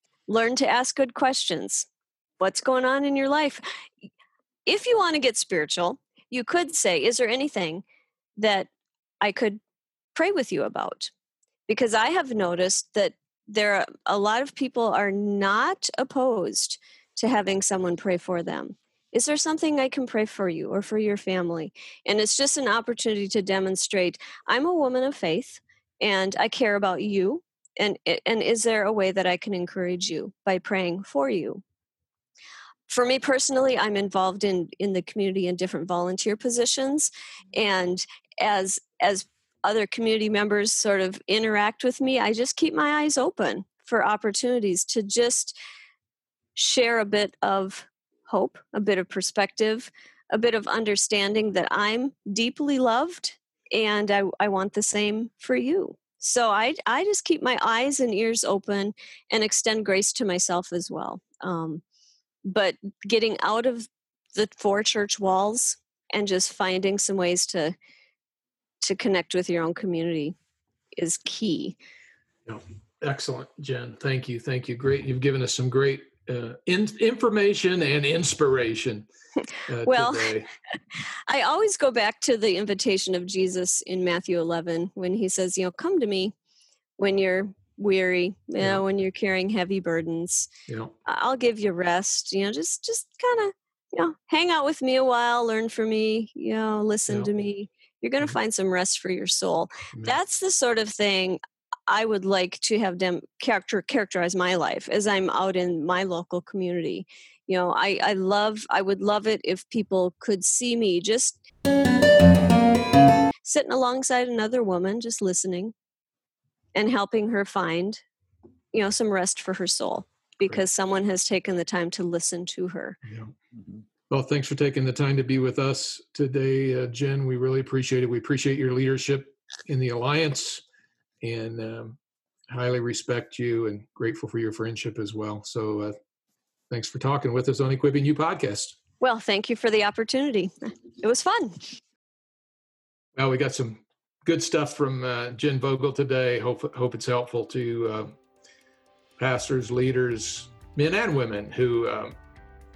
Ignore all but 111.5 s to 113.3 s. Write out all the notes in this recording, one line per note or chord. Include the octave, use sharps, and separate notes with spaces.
C#4
B3
D5
F2
E2
A#3
B4
C#3
A4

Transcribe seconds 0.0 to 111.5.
Learn to ask good questions. What's going on in your life? If you want to get spiritual, you could say, Is there anything that I could pray with you about? Because I have noticed that there are a lot of people are not opposed to having someone pray for them. Is there something i can pray for you or for your family? And it's just an opportunity to demonstrate i'm a woman of faith and i care about you and and is there a way that i can encourage you by praying for you? For me personally i'm involved in in the community in different volunteer positions and as as other community members sort of interact with me, I just keep my eyes open for opportunities to just share a bit of hope, a bit of perspective, a bit of understanding that I'm deeply loved and I, I want the same for you. So I, I just keep my eyes and ears open and extend grace to myself as well. Um, but getting out of the four church walls and just finding some ways to to connect with your own community is key. Yeah. Excellent, Jen. Thank you. Thank you. Great. You've given us some great uh, in, information and inspiration. Uh, well, I always go back to the invitation of Jesus in Matthew 11 when he says, you know, come to me when you're weary, you yeah. know, when you're carrying heavy burdens. Yeah. I'll give you rest. You know, just just kind of, you know, hang out with me a while, learn from me, you know, listen yeah. to me you're going to mm-hmm. find some rest for your soul. Mm-hmm. That's the sort of thing I would like to have them character characterize my life as I'm out in my local community. You know, I, I love I would love it if people could see me just